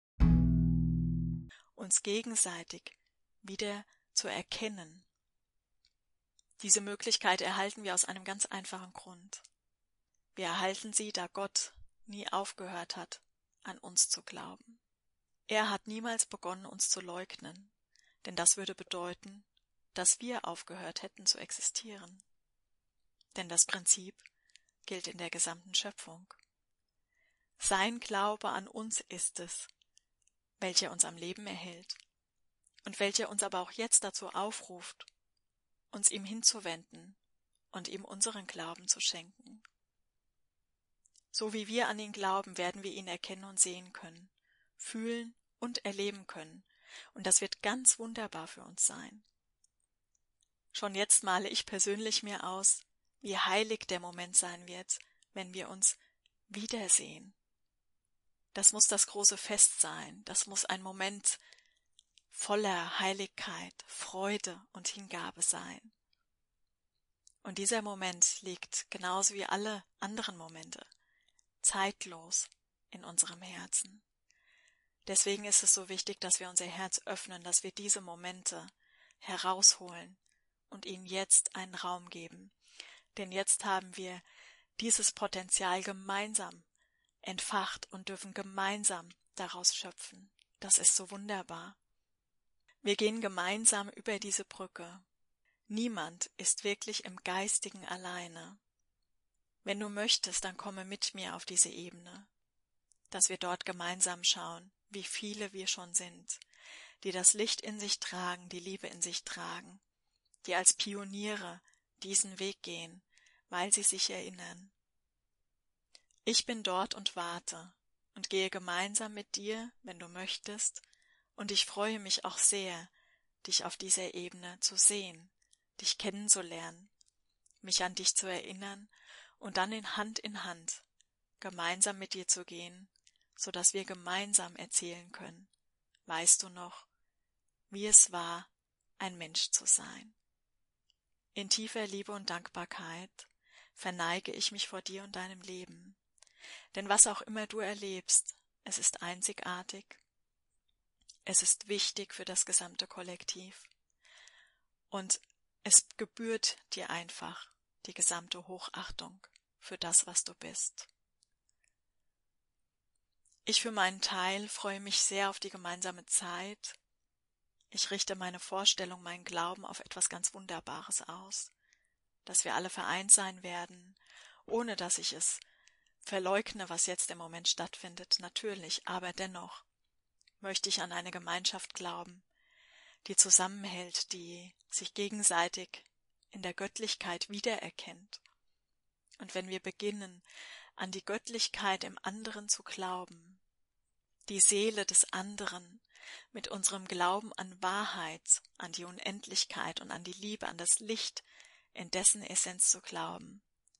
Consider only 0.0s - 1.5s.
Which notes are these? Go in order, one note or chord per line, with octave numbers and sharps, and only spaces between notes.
B1 E3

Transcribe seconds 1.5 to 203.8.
uns gegenseitig wieder zu erkennen. Diese Möglichkeit erhalten wir aus einem ganz einfachen Grund. Wir erhalten sie, da Gott nie aufgehört hat, an uns zu glauben. Er hat niemals begonnen, uns zu leugnen, denn das würde bedeuten, dass wir aufgehört hätten zu existieren. Denn das Prinzip gilt in der gesamten Schöpfung. Sein Glaube an uns ist es, welcher uns am Leben erhält und welcher uns aber auch jetzt dazu aufruft, uns ihm hinzuwenden und ihm unseren Glauben zu schenken. So wie wir an ihn glauben, werden wir ihn erkennen und sehen können fühlen und erleben können, und das wird ganz wunderbar für uns sein. Schon jetzt male ich persönlich mir aus, wie heilig der Moment sein wird, wenn wir uns wiedersehen. Das muss das große Fest sein, das muss ein Moment voller Heiligkeit, Freude und Hingabe sein. Und dieser Moment liegt genauso wie alle anderen Momente zeitlos in unserem Herzen. Deswegen ist es so wichtig, dass wir unser Herz öffnen, dass wir diese Momente herausholen und ihnen jetzt einen Raum geben. Denn jetzt haben wir dieses Potenzial gemeinsam entfacht und dürfen gemeinsam daraus schöpfen. Das ist so wunderbar. Wir gehen gemeinsam über diese Brücke. Niemand ist wirklich im Geistigen alleine. Wenn du möchtest, dann komme mit mir auf diese Ebene, dass wir dort gemeinsam schauen, wie viele wir schon sind, die das Licht in sich tragen, die Liebe in sich tragen, die als Pioniere diesen Weg gehen, weil sie sich erinnern. Ich bin dort und warte und gehe gemeinsam mit dir, wenn du möchtest, und ich freue mich auch sehr, dich auf dieser Ebene zu sehen, dich kennenzulernen, mich an dich zu erinnern und dann in Hand in Hand gemeinsam mit dir zu gehen so dass wir gemeinsam erzählen können. Weißt du noch, wie es war, ein Mensch zu sein? In tiefer Liebe und Dankbarkeit verneige ich mich vor dir und deinem Leben. Denn was auch immer du erlebst, es ist einzigartig, es ist wichtig für das gesamte Kollektiv. Und es gebührt dir einfach die gesamte Hochachtung für das, was du bist. Ich für meinen Teil freue mich sehr auf die gemeinsame Zeit. Ich richte meine Vorstellung, meinen Glauben auf etwas ganz Wunderbares aus, dass wir alle vereint sein werden, ohne dass ich es verleugne, was jetzt im Moment stattfindet, natürlich, aber dennoch möchte ich an eine Gemeinschaft glauben, die zusammenhält, die sich gegenseitig in der Göttlichkeit wiedererkennt. Und wenn wir beginnen, an die Göttlichkeit im anderen zu glauben, die Seele des anderen mit unserem Glauben an Wahrheit, an die Unendlichkeit und an die Liebe, an das Licht, in dessen Essenz zu glauben,